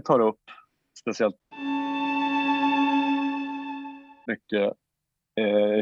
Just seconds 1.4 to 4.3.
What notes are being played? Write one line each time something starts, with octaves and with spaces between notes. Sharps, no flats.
C#4 A5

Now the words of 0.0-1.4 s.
tar upp speciellt